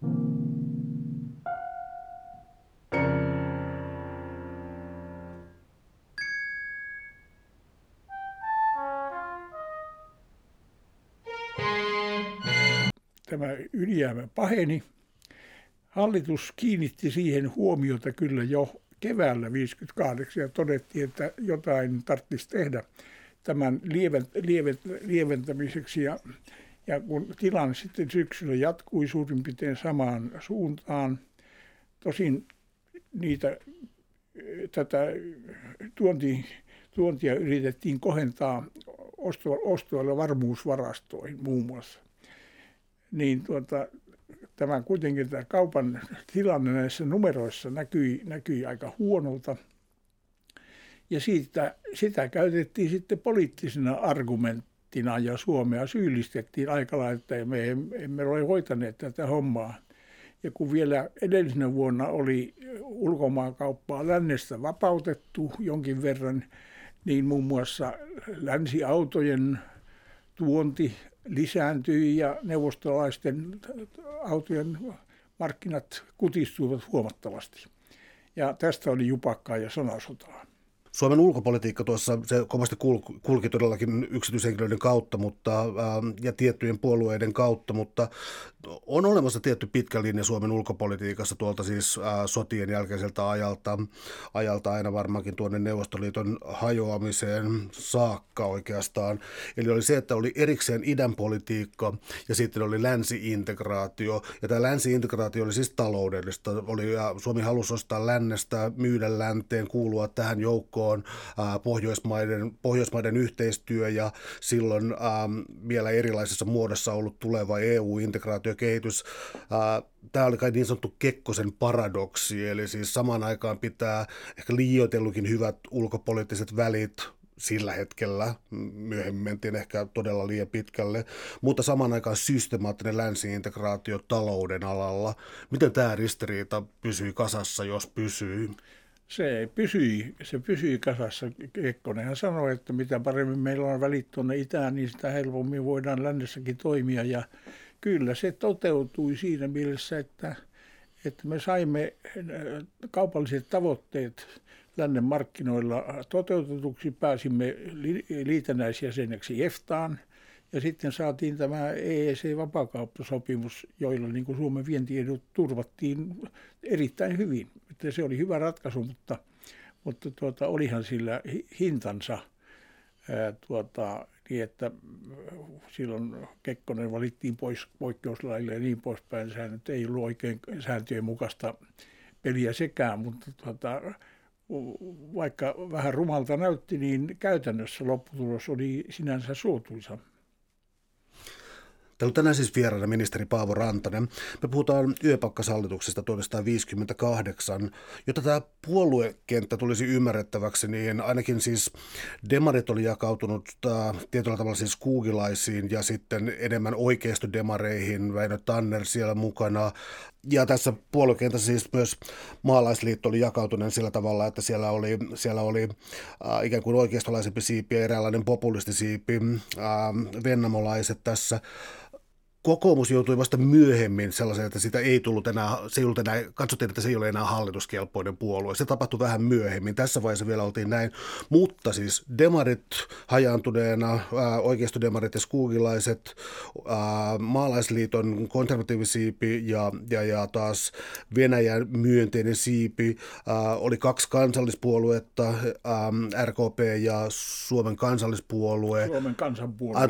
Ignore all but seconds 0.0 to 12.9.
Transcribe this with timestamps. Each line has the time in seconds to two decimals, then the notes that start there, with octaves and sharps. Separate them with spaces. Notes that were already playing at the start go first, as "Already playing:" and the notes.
0.01 B2 D3 E3 A#3 C4
1.46 F5 F#5
2.92 F2 C#3 A#4 D5 A#5 C#7
6.18 G#6 C#7
8.10 G5
8.42 A5
8.76 C#4
9.10 F4
9.53 D#5
11.27 A#4
11.59 G#3 C6
12.45 B1 B4 F#6 C7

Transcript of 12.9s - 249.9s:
tämä ylijäämä paheni. Hallitus kiinnitti siihen huomiota kyllä jo keväällä 1958 ja todettiin, että jotain tarvitsisi tehdä tämän lieventämiseksi. Ja, ja kun tilanne sitten syksyllä jatkui suurin piirtein samaan suuntaan, tosin niitä, tätä tuonti, tuontia yritettiin kohentaa ostoilla varmuusvarastoihin muun muassa. Niin tuota, tämä kuitenkin tämä kaupan tilanne näissä numeroissa näkyi, näkyi aika huonolta. Ja siitä, sitä käytettiin sitten poliittisena argumenttina ja Suomea syyllistettiin aika lailla, että me emme ole hoitaneet tätä hommaa. Ja kun vielä edellisenä vuonna oli ulkomaankauppaa lännestä vapautettu jonkin verran, niin muun muassa länsiautojen tuonti lisääntyi ja neuvostolaisten autojen markkinat kutistuivat huomattavasti. Ja tästä oli jupakkaa ja sanasotaa. Suomen ulkopolitiikka tuossa, se kovasti kulki todellakin yksityishenkilöiden kautta mutta, ja tiettyjen puolueiden kautta, mutta on olemassa tietty pitkä linja Suomen ulkopolitiikassa tuolta siis sotien jälkeiseltä ajalta, ajalta aina varmaankin tuonne Neuvostoliiton hajoamiseen saakka oikeastaan. Eli oli se, että oli erikseen idän politiikka ja sitten oli länsi-integraatio. Ja tämä länsi-integraatio oli siis taloudellista. Oli, Suomi halusi ostaa lännestä, myydä länteen, kuulua tähän joukkoon Pohjoismaiden, Pohjoismaiden yhteistyö ja silloin vielä erilaisessa muodossa ollut tuleva EU-integraatiokehitys. Tämä oli kai niin sanottu Kekkosen paradoksi, eli siis samaan aikaan pitää ehkä liioitellukin hyvät ulkopoliittiset välit sillä hetkellä, myöhemmin mentiin ehkä todella liian pitkälle, mutta samaan aikaan systemaattinen länsiintegraatio talouden alalla. Miten tämä ristiriita pysyy kasassa, jos pysyy? Se pysyi, se pysyi kasassa. Kekkonenhan sanoi, että mitä paremmin meillä on välit tuonne itään, niin sitä helpommin voidaan lännessäkin toimia. Ja kyllä se toteutui siinä mielessä, että, että me saimme äh, kaupalliset tavoitteet lännen markkinoilla toteutetuksi. Pääsimme liitännäisjäseneksi EFTAan ja sitten saatiin tämä EEC-vapaakauppasopimus, joilla niin kuin Suomen vientiedut turvattiin erittäin hyvin. Että se oli hyvä ratkaisu, mutta, mutta tuota, olihan sillä hintansa. Ää, tuota, niin että silloin Kekkonen valittiin pois poikkeuslaille ja niin poispäin. Sehän nyt ei ollut oikein sääntöjen mukaista peliä sekään, mutta tuota, vaikka vähän rumalta näytti, niin käytännössä lopputulos oli sinänsä suotuisa. Täällä on tänään siis vieraana ministeri Paavo Rantanen. Me puhutaan yöpakkasallituksesta 1958. Jotta tämä puoluekenttä tulisi ymmärrettäväksi, niin ainakin siis demarit oli jakautunut äh, tietyllä tavalla siis kuugilaisiin ja sitten enemmän oikeistodemareihin, Väinö Tanner siellä mukana. Ja tässä puoluekentässä siis myös maalaisliitto oli jakautuneen sillä tavalla, että siellä oli, siellä oli äh, ikään kuin oikeistolaisempi siipi ja eräänlainen populistisiipi, äh, vennamolaiset tässä kokoomus joutui vasta myöhemmin sellaiseen, että sitä ei tullut enää, se ei ollut enää, katsottiin, että se ei ole enää hallituskelpoinen puolue. Se tapahtui vähän myöhemmin. Tässä vaiheessa vielä oltiin näin. Mutta siis demarit hajaantuneena, oikeistodemarit ja skuugilaiset, maalaisliiton konservatiivisiipi ja, ja, ja taas Venäjän myönteinen siipi. Oli kaksi kansallispuoluetta, RKP ja Suomen kansallispuolue. Suomen kansanpuolue.